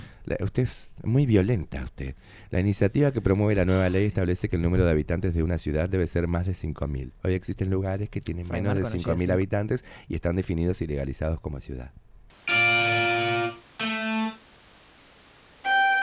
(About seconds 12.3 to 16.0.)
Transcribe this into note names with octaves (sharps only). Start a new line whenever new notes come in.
F4 D5
A3
G5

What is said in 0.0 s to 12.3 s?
La- usted es muy violenta, usted. La iniciativa que promueve la nueva ley establece que el número de habitantes de una ciudad debe ser más de 5.000. Hoy existen lugares que tienen Fray menos de Marco no llega a 5.000 cinco. habitantes y están definidos y legalizados como ciudad.